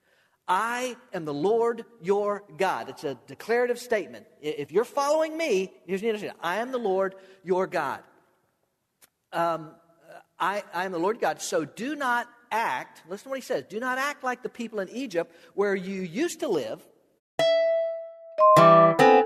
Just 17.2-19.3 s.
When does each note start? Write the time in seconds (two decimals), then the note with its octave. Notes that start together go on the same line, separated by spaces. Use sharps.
17.39 E5
18.38 D#5 C6
18.56 E3 G3 E5 D6
18.99 B3 C4 A4 G#5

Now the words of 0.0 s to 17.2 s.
I am the Lord your God. It's a declarative statement. If you're following me, here's the understanding. I am the Lord your God. Um, I, I am the Lord God. So do not act, listen to what he says, do not act like the people in Egypt where you used to live,